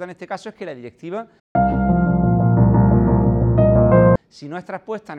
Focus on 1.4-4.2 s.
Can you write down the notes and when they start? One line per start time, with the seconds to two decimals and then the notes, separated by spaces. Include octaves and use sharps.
1.55 C2 F5
1.72 C2
1.89 F3
2.06 C2
2.23 A#2
2.40 A#2
2.57 C2
2.74 C2
2.91 A#2
3.07 C2
3.24 C2
3.41 A#2
3.58 C2 D#5
3.75 A#2
3.92 F3 C5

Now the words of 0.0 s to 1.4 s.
en este caso es que la directiva,